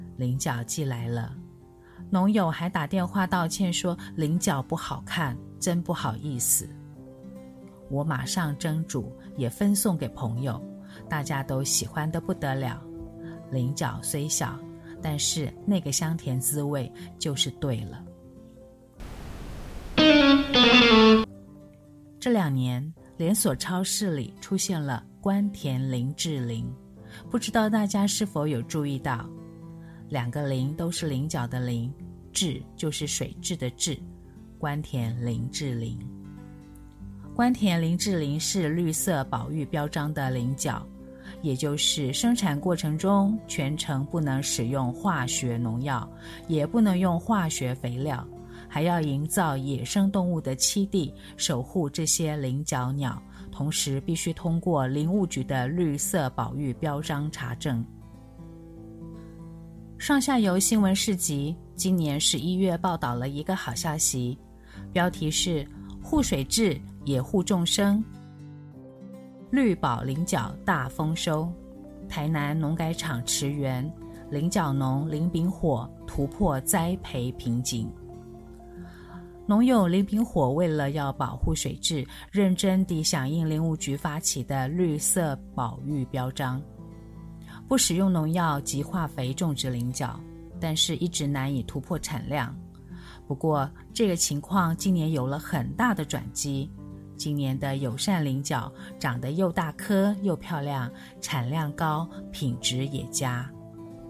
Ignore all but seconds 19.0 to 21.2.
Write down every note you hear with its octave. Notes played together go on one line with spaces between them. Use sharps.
D#4
D4
C#4
B3
A#3
B3
A#3
A3